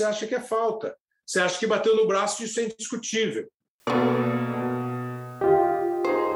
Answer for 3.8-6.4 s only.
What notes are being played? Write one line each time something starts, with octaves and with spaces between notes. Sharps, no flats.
B2 A#3 B3 A4 D5
B2
F4 G4 D#5
D#4 G#4 C5 C7